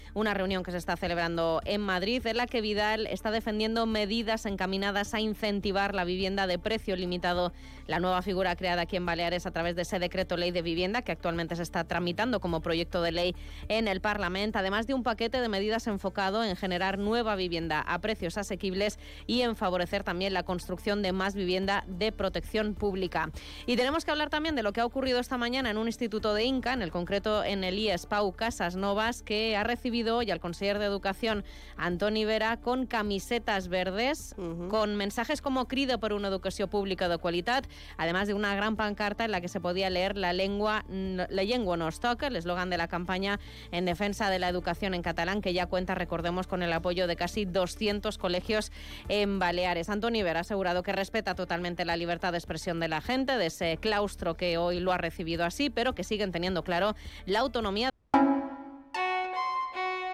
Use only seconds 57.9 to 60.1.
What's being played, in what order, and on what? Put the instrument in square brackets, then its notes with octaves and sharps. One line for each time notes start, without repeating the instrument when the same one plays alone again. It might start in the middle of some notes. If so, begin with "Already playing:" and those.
[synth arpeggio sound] C4 C#4 E4
[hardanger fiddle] F#4 [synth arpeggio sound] A5
[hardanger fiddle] C6
F#4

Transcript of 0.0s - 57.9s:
una reunión que se está celebrando en Madrid, en la que Vidal está defendiendo medidas encaminadas a incentivar la vivienda de precio limitado, la nueva figura creada aquí en Baleares a través de ese decreto ley de vivienda que actualmente se está tramitando como proyecto de ley en el Parlamento, además de un paquete de medidas enfocado en generar nueva vivienda a precios asequibles y en favorecer también la construcción de más vivienda de protección pública. Y tenemos que hablar también de lo que ha ocurrido esta mañana en un instituto de Inca, en el concreto en el IES Pau Casas Novas, que ha recibido hoy al consejero de Educación, Antoni Vera, con camisetas verdes, con mensajes como crido por una educación pública de calidad, además de una gran pancarta en la que se podía leer la lengua, la llengua nos toca, el eslogan de la campaña en defensa de la educación en catalán, que ya cuenta, recordemos, con el apoyo de casi 200 colegios en Baleares. Antoni Vera ha asegurado que respeta totalmente la libertad de expresión de la gente, de ese claustro que hoy lo ha recibido así, pero que siguen teniendo claro la autonomía